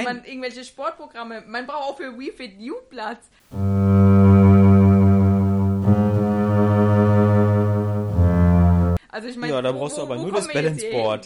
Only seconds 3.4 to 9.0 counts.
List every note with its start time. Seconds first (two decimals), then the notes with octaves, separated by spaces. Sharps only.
3.55 G2
5.83 G#2
6.22 G#2
8.12 F2